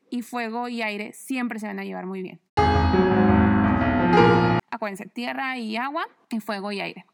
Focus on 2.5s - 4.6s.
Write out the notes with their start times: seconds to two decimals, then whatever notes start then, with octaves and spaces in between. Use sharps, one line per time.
2.57 G#1 G#4
2.75 G#1
2.93 F#3
3.11 G#2
3.29 G#1
3.46 G#1
3.64 B1
3.81 B1
3.99 F3
4.13 G#4
4.17 A#2 A#4